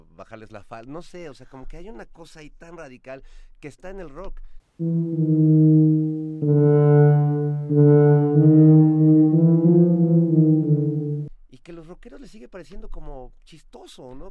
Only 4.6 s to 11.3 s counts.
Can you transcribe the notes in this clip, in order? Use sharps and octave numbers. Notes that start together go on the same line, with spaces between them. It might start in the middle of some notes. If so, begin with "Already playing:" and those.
E3
D#3
D3
D3
D#3
D#3
E3
F3
E3
D#3
D3